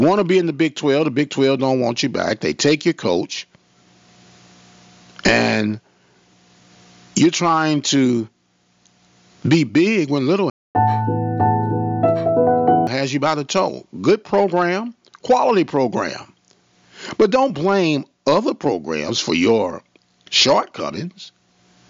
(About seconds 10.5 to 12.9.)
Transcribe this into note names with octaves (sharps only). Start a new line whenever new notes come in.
A2 F#5 A5
E3 B3
A2 F#5 A5
E3 B3
E3 E5
E5
B3
F#5
E3 F#5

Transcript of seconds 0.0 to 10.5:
want to be in the Big 12. The Big 12 don't want you back. They take your coach. And you're trying to be big when little